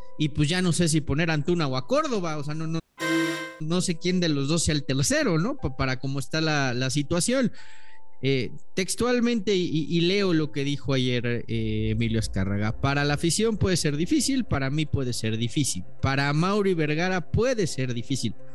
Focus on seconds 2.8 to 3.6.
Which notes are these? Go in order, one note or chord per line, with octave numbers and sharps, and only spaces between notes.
D#3 E4 C5 A#6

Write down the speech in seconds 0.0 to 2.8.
y pues ya no sé si poner Antuna o a Córdoba, o sea, no, no,